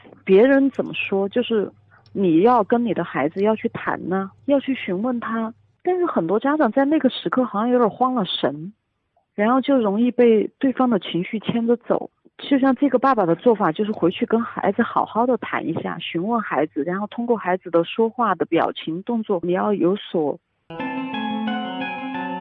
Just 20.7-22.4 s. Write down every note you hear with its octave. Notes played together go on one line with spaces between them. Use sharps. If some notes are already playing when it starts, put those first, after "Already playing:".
Already playing: E3
C4 A5
C4
A3 G#5
A3
C4 F#5
F#3
C4 G#5
C4
F#3 A5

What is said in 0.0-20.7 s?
别人怎么说，就是你要跟你的孩子要去谈呢，要去询问他。但是很多家长在那个时刻好像有点慌了神，然后就容易被对方的情绪牵着走。就像这个爸爸的做法，就是回去跟孩子好好的谈一下，询问孩子，然后通过孩子的说话的表情动作，你要有所